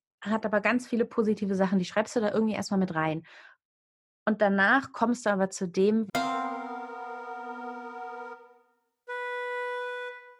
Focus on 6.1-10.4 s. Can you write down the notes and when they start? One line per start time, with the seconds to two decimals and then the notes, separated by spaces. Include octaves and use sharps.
6.15 B3 C4 A#4 F5
9.08 B4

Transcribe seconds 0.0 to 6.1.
hat aber ganz viele positive Sachen, die schreibst du da irgendwie erstmal mit rein. Und danach kommst du aber zu dem,